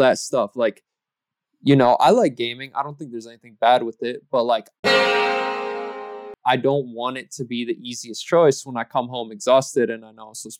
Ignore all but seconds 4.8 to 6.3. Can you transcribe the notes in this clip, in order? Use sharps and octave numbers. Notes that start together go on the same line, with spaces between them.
G#3 A#3 C4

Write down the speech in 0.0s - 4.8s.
that stuff. Like, you know, I like gaming. I don't think there's anything bad with it, but like,